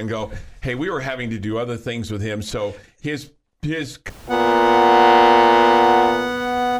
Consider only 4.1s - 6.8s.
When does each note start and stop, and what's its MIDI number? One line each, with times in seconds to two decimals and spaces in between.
4.29 6.29 46
4.29 6.76 59
4.29 6.76 78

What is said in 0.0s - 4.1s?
it and go hey we were having to do other things with him. So his his